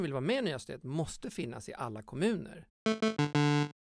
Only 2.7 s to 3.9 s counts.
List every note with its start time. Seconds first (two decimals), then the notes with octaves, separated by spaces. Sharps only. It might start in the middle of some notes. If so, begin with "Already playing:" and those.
2.86 A3
3.03 A3
3.19 D3
3.34 D3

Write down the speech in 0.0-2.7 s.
vill vara med i Nya Stödet måste finnas i alla kommuner